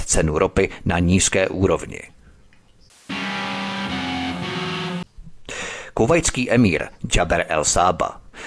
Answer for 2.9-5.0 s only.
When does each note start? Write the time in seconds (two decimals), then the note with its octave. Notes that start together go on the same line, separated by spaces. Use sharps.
3.10 G3 C#4
3.89 F2 F#5
4.43 F#3 F4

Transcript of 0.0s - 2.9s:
cenu ropy na nízké úrovni.